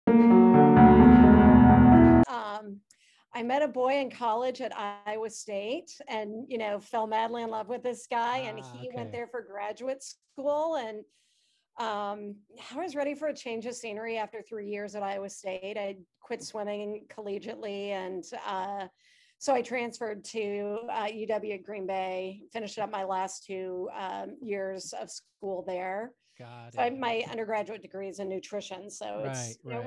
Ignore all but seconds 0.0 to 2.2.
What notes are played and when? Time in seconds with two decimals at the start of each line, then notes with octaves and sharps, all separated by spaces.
0.07 A#3
0.30 F#3
0.54 D3
0.76 D2
0.99 E2
1.23 G#3
1.46 B2
1.69 E2
1.92 E4